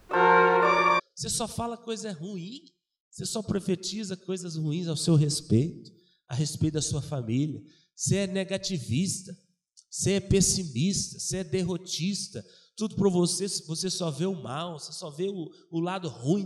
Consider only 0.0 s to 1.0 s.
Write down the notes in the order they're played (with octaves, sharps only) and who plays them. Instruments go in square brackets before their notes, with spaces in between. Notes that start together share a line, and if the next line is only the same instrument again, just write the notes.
[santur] F3 E6 [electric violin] F#4 A#4
[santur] C#5 D5 [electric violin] A#5 D6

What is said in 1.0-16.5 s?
Você só fala coisa ruim, você só profetiza coisas ruins ao seu respeito, a respeito da sua família. Você é negativista. Você é pessimista, você é derrotista, tudo para você, você só vê o mal, você só vê o, o lado ruim